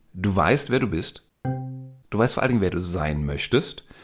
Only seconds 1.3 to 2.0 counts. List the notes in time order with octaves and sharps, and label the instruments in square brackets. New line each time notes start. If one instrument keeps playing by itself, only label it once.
[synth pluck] C3